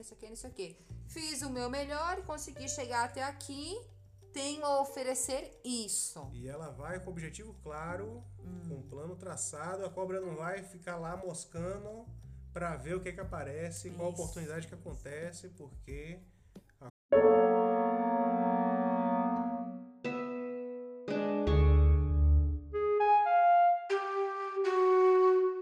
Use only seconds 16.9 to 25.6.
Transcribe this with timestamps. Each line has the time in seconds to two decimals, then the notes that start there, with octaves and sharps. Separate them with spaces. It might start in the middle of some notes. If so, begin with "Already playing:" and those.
17.12 F#3 A#3 B3 A4 C#5
20.04 B3 E5
21.08 G#3 D4
21.47 D2 D3 G#4 C#6
22.10 D2
22.74 G#4
23.00 G#5
23.26 F5
23.90 G4
24.64 F#4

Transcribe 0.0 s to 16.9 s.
sei o que, não sei o que. Fiz o meu melhor e consegui chegar até aqui. Tenho a oferecer isso. E ela vai com objetivo claro, com um plano traçado. A cobra não vai ficar lá moscando para ver o que que aparece, qual Isso. oportunidade que acontece, porque a